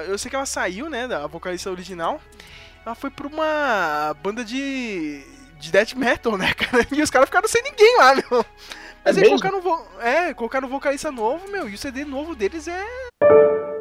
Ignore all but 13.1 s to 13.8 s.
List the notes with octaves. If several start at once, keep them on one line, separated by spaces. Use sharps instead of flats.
D5
A4